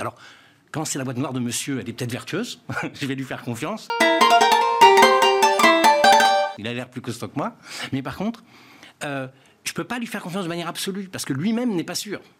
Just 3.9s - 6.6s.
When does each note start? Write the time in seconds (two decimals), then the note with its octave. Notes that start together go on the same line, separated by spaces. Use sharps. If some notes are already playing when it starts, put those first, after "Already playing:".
Already playing: A#4
4.00 E4 A#5
4.21 A#4 C6
4.30 F5
4.41 A#4 G5
4.52 A5
4.61 C5
4.81 G4 A#5
4.97 A#5
5.02 C5 C6
5.22 G4 A#5
5.42 D5 A5
5.59 D6
5.63 E4 C6
5.84 D5 A5
6.04 D5 G5
6.12 A5
6.20 G5
6.25 D5